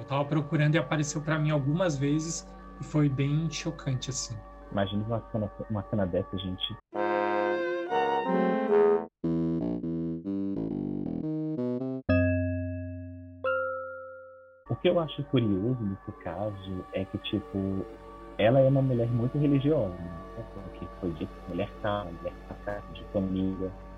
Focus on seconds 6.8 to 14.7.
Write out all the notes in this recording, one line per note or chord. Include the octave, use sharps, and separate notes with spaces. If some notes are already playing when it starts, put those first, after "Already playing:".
G#2 F4 C5
C#2 A#4 F#5 A#5
F#3 G#3 A3 C4
E2 G#4
E2
A#1
E2
G2
A1
G1
E1
D#3
B2
C3
F#2 C4 D#5 G#6 E7
C5 E6 F6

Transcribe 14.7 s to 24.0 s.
O que eu acho curioso nesse caso é que, tipo, ela é uma mulher muito religiosa, né? O que foi dito, mulher calma, mulher sacada, de família.